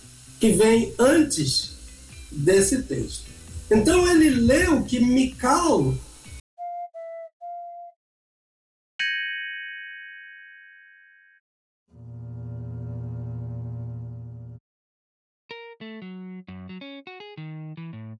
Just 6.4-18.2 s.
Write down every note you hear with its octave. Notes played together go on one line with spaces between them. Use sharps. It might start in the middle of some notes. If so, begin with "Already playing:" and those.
F5
E5
F5
G6 G#6 A#6 C#7 D#7 F#7
E2 A#2
A#4
A3
F#3
F#2
F#3
C#4
F#4
G#4
D#3
E3
A2